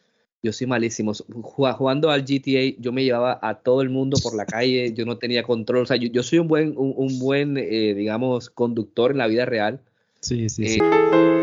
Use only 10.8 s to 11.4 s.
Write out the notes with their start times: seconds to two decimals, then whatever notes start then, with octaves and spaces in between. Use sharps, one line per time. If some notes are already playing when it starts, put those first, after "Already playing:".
Already playing: E3 G#4
10.92 A4
11.12 E3 C5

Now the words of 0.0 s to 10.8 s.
yo soy malísimo. Ju- Jugando al GTA, yo me llevaba a todo el mundo por la calle, yo no tenía control. O sea, yo, yo soy un buen, un, un buen eh, digamos, conductor en la vida real. Sí, sí, sí.